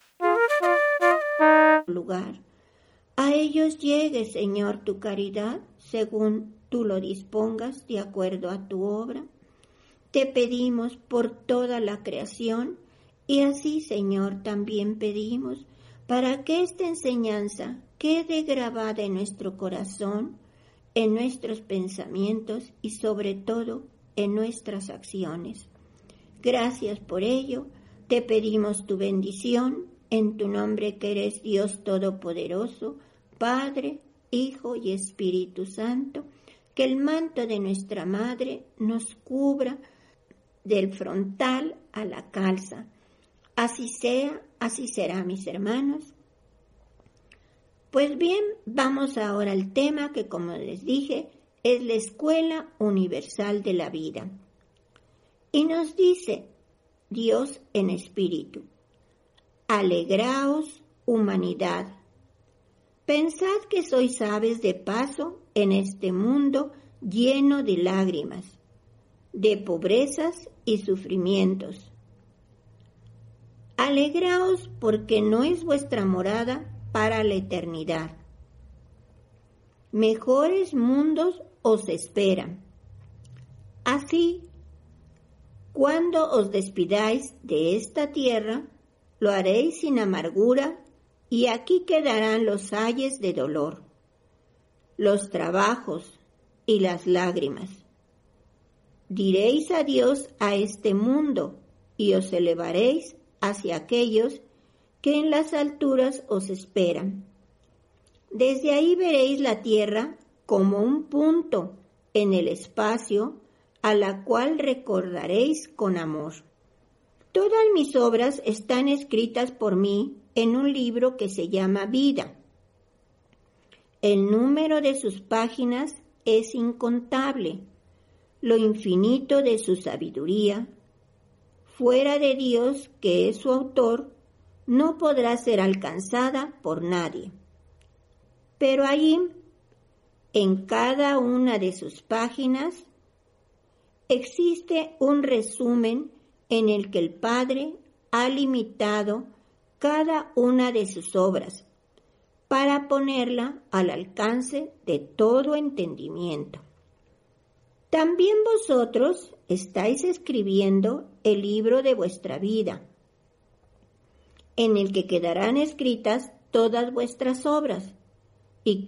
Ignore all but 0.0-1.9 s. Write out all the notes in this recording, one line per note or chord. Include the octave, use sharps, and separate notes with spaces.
F4 G#4
A#4
D5
F4 D5 D#5
F4 D5
D#5
D5
D#4